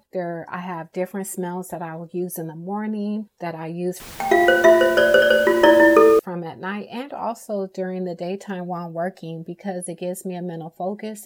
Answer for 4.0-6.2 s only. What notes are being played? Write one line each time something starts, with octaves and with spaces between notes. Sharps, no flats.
G5
F4 F5
C5
F4 E5
C5
C5 D5
C5
D5
C5
F4
E4 D5
E4
A4